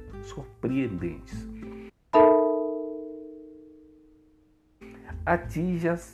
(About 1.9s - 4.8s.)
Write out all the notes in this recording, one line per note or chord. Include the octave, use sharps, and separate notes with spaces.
D#4 A4 A#4 E5 A5 B5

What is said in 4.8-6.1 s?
Atinja